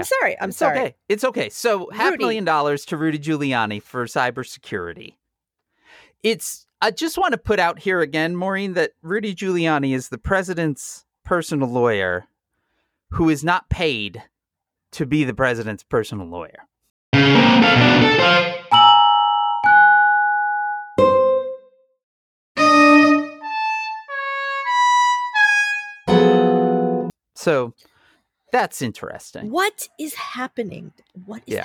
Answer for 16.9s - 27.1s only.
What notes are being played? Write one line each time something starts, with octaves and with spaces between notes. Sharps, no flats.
C#3
A#3 C4
A4 F5
B2 D4
A4
C5 F5
G#5 A#5 E6 F#7
G#5 F#6
C5
D4 D#5
A5
C#5
B5
G#5
F3 F#3 B3 G#4 A4 F#5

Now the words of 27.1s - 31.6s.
So that's interesting. What is happening? What is Yeah.